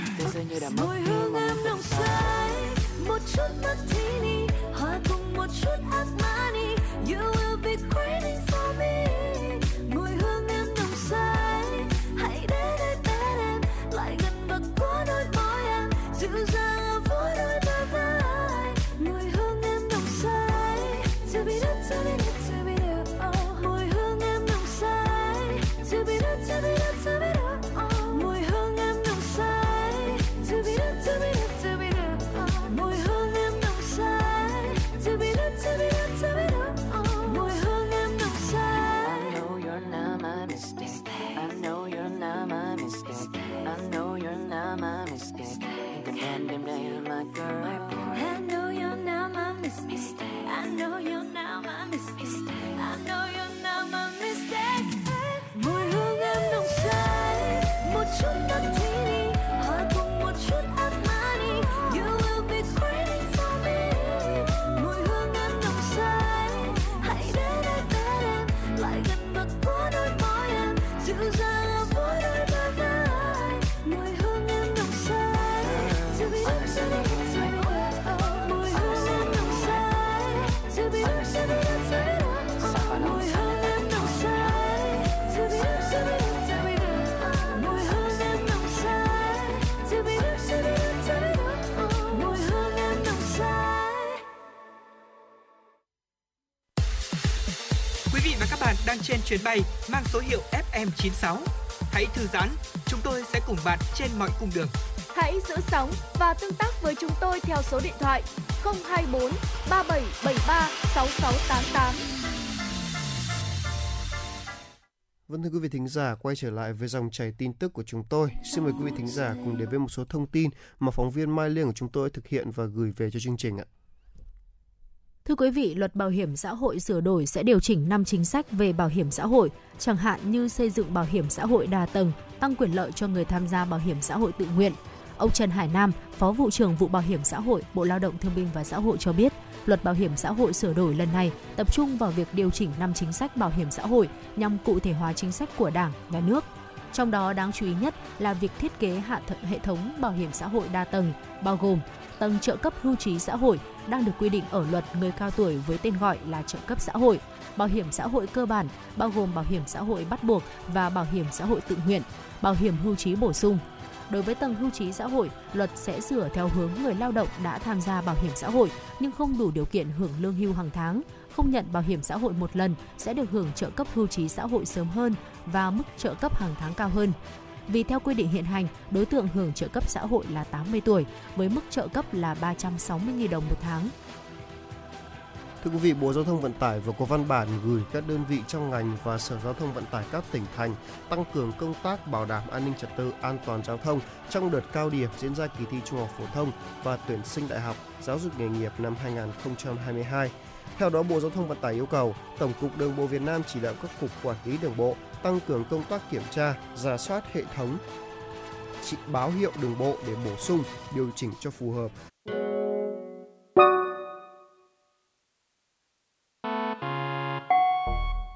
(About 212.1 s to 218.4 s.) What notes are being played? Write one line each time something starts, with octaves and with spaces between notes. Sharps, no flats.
F#3 G#3 B3
F#4 D5 D#6
A3 B3
C#3 F4
F#5 C#6
D#1